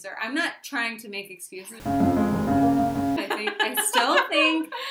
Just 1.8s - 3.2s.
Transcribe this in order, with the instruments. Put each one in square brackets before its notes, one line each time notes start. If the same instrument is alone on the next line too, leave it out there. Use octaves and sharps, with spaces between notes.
[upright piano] C#3
F2
G#3
F1
C#3
A#3
C#3
C#3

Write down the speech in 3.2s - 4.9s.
I think I still think